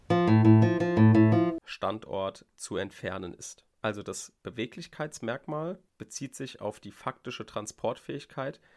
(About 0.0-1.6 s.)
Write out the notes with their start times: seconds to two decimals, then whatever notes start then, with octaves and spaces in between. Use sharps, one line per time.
0.10 F3
0.27 A2
0.45 A2
0.62 F3
0.80 F3
0.97 A2
1.15 A2
1.32 F3